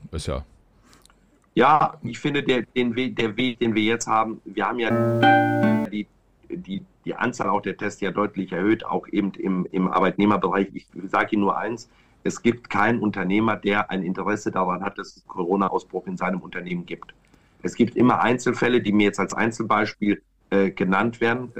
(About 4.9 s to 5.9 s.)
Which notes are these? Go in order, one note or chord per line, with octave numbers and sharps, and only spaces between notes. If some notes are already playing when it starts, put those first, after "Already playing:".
Already playing: A#2 A3
D4 G5
A3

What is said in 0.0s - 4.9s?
Ist ja. Ja, ich finde, der, den Weg, der Weg, den wir jetzt haben, wir haben ja